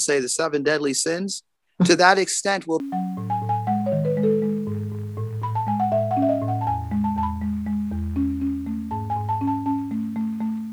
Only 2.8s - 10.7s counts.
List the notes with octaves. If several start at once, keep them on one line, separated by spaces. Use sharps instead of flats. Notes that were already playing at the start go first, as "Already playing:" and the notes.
Already playing: C#4
F#3 F#5
A2
G#5
A2
G#5
G#3 F#5
C#5
D#3
B4
G#3
A4
G#3
G#2
G#2
A2
A2 B5
A5
G#3 G#5
F#5
A2 E5
F#5
C#4
E5
D#5
A2
F#5
A5
E2 G#5
G#3
A5
E2 A5
B5
G#3
G#3
E2
C#4
C#4
A3
G#2 A5
G#5
G#2
A5
C#4
A5
C#4 A5
A3
A3
A3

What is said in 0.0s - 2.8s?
say, the seven deadly sins. to that extent, we'll